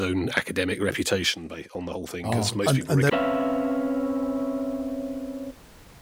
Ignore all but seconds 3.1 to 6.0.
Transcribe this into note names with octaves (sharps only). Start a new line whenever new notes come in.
C4 C#4 B4 C#5 E5 F5